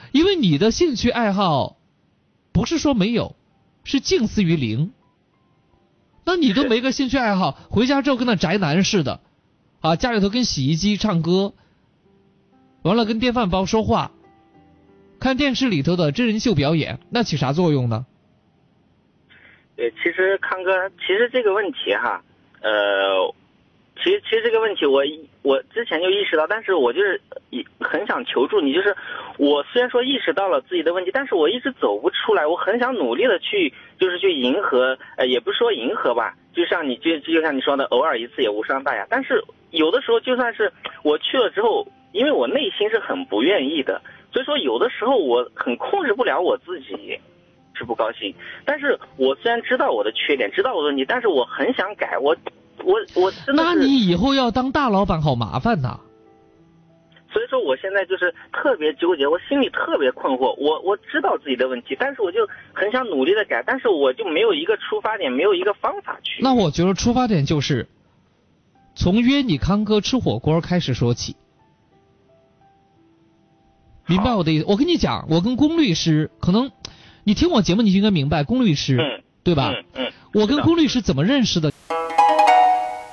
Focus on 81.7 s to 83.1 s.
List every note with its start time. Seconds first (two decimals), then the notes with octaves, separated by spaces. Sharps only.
81.90 E3
82.10 E3
82.18 G#5 B5
82.29 D#4
82.39 G#5
82.47 E3 F#5 A#5